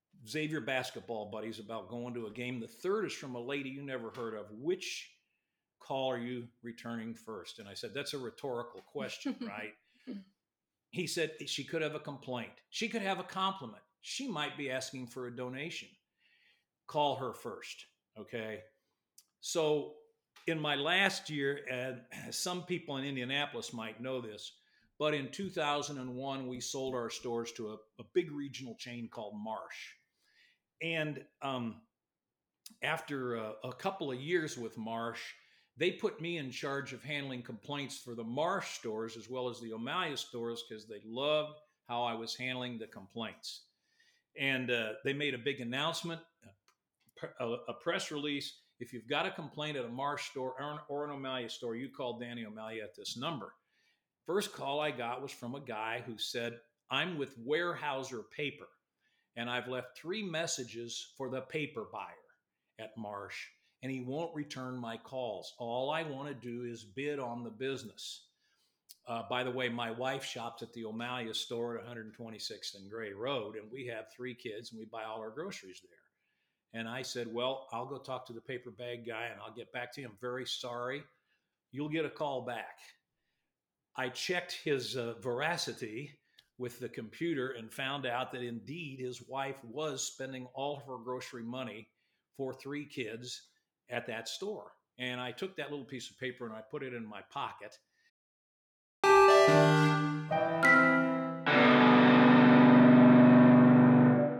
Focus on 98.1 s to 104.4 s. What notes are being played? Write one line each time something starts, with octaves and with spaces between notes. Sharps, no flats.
G4 G#5 A5
D5 E5
D#3 D4
E3 D#5 G5
C4 F6 B6
B2 D3